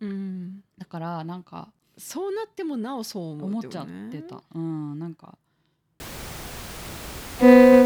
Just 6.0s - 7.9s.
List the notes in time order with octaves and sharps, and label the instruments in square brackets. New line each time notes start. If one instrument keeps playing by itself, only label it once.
[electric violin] B3 [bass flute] C5